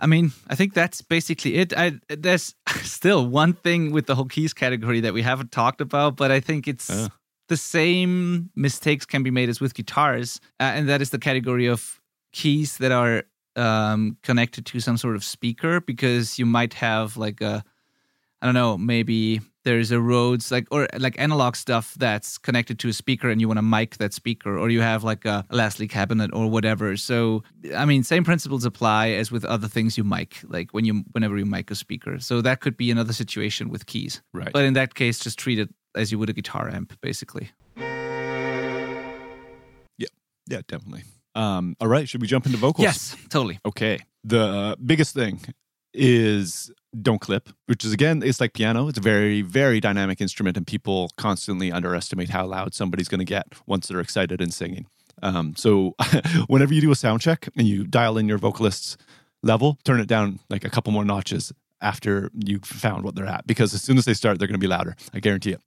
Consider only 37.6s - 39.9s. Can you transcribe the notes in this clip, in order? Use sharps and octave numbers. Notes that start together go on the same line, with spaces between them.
C3 A#4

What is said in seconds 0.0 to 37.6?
I mean, I think that's basically it. I, there's still one thing with the whole keys category that we haven't talked about, but I think it's Uh. the same mistakes can be made as with guitars, uh, and that is the category of keys that are um, connected to some sort of speaker because you might have like a, I don't know, maybe there's a Rhodes like or like analog stuff that's connected to a speaker and you want to mic that speaker or you have like a Leslie cabinet or whatever. So I mean, same principles apply as with other things you mic, like when you whenever you mic a speaker. So that could be another situation with keys. Right. But in that case, just treat it as you would a guitar amp, basically.